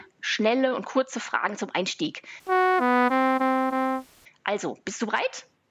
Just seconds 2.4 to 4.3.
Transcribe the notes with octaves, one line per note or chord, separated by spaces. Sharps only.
F#4
B3
C4
C4
C4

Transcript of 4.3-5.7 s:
Also, bist du bereit?